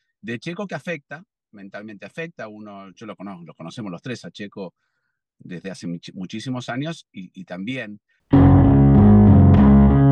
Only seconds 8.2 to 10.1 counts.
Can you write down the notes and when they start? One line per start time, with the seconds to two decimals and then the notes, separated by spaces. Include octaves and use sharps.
8.33 G#1 F#2 C#3 C#4
8.64 C#2 C#3
8.95 G#1 G#2 G#3
9.27 F#1 F#2 C#3
9.57 C#2 C#3 G#3
9.90 C#3